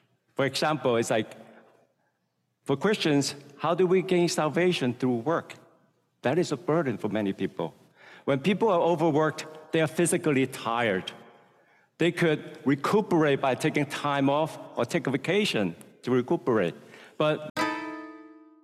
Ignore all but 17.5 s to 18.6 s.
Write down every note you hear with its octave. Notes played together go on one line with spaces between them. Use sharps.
D#4 E4 A4